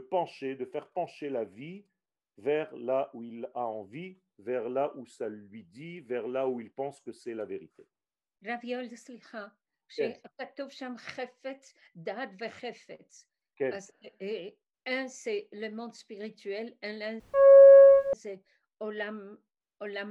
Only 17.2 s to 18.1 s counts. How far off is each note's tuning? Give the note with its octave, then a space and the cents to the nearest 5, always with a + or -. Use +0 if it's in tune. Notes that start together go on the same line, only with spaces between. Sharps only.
C#5 -15